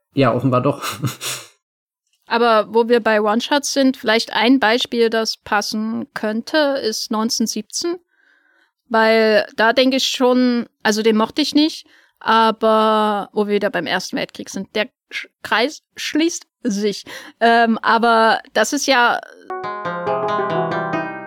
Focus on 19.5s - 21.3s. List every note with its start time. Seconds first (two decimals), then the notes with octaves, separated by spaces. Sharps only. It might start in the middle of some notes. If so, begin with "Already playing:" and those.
Already playing: F#4
19.64 G#3
19.85 F3
20.07 C3 G#4
20.23 G#4
20.28 G#3
20.39 G4
20.50 E3
20.55 F#4
20.71 G3 F4
20.93 D#4 E4